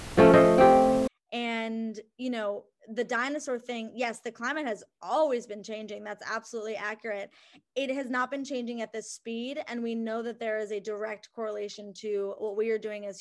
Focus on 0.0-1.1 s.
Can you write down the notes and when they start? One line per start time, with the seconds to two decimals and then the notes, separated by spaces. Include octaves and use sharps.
0.17 F3 A3 C#4
0.33 A3 A4 C5 D#5
0.58 C4 G4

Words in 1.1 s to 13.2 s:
and, you know, the dinosaur thing, yes, the climate has always been changing. That's absolutely accurate. It has not been changing at this speed. And we know that there is a direct correlation to what we are doing as